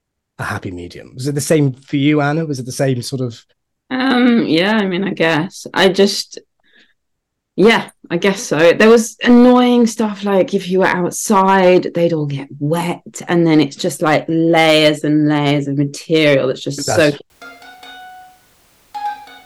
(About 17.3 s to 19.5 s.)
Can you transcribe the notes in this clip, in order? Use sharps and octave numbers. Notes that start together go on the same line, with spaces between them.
F5
F#5
F#5
G#5
G5
F#5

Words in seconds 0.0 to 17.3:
a happy medium. Was it the same for you, Anna? Was it the same sort of? Um, yeah, I mean, I guess. I just yeah, I guess so. There was annoying stuff like if you were outside, they'd all get wet, and then it's just like layers and layers of material that's just That's- soaked.